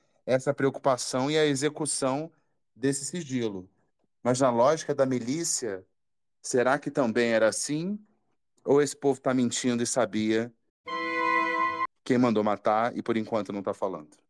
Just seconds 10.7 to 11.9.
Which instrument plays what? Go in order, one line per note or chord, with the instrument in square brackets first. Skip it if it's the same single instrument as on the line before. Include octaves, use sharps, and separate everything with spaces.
[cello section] E4 B4 [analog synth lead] C6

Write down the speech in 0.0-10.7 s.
essa preocupação e a execução desse sigilo. Mas na lógica da milícia, será que também era assim? Ou esse povo está mentindo e sabia